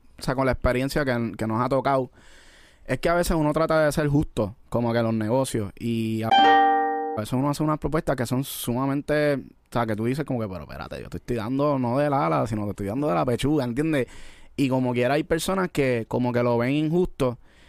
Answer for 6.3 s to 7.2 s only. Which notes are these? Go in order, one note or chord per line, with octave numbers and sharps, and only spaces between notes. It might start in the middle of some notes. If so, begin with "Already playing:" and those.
G5
D4
A#4